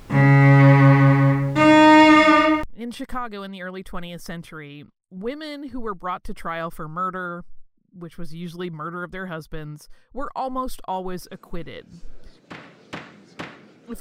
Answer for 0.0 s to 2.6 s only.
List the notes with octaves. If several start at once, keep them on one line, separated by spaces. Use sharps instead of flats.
C#3
D#4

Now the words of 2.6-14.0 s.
in Chicago in the early 20th century, women who were brought to trial for murder, which was usually murder of their husbands, were almost always acquitted. If